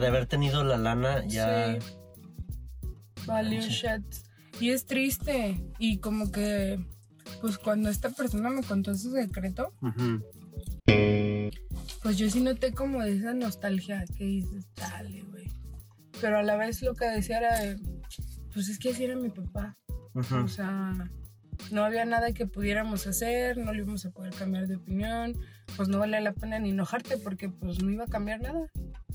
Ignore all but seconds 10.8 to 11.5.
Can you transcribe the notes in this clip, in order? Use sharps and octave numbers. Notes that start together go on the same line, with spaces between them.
G#2